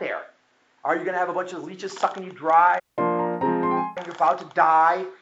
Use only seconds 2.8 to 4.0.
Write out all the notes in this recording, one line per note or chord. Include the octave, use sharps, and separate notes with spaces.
F3 A#3 D4 C6
A#5
F3 G#3 C4 A#5
C6
G5
G#5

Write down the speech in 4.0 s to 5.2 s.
and you're about to die,